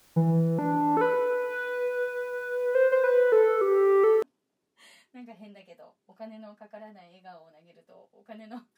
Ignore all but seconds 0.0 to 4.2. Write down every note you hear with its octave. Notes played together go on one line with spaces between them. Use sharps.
E3
D4
A4
B4
C5
C5
B4
A4
G4
A4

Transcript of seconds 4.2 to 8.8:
なんか変だけどお金のかからない笑顔を投げるとお金の